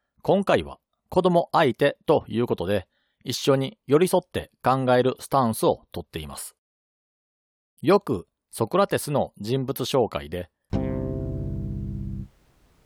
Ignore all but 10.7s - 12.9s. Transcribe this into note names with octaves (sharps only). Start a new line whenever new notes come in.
G1 C2 C3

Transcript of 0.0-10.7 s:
今回は子供相手ということで、一緒に寄り添って考えるスタンスをとっています。よくソクラテスの人物紹介で、